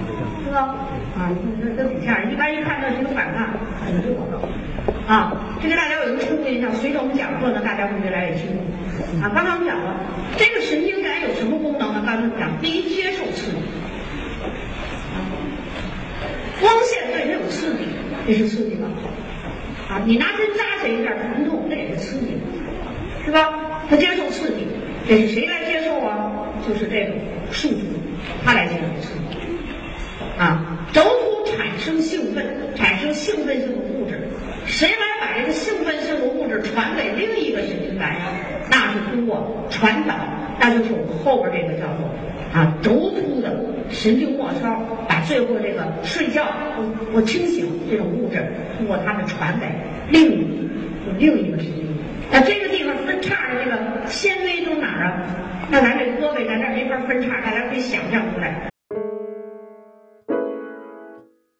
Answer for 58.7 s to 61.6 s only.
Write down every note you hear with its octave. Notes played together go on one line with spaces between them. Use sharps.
G#3 A3
A3 A#3 C#4 E4 G#4 B4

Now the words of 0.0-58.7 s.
是吧？啊，那那挺吓人。一般一看到这个反抗，很弱的。啊，这个大家有一个初步印象。随着我们讲课呢，大家会越来越清楚。啊，刚才我们讲了，这个神经元有什么功能呢？刚才我们讲，第一，接受刺激。啊光线对它有刺激，这是刺激吧？啊，你拿针扎它一下疼痛，那也是刺激。是吧？他接受刺激，这是谁来接受啊？就是这种树突，他来接受刺激。啊，轴突产生兴奋，产生兴奋性的物质，谁来把这个兴奋性的物质传给另一个神经元呀？那是通过传导，那就是我们后边这个叫做啊轴突的神经末梢，把最后这个睡觉我清醒这种物质，通过它们传给另一另一个神经元。那这个地方分叉的这个纤维都哪儿啊？那咱这胳膊咱这没法分叉，大家可以想象出来。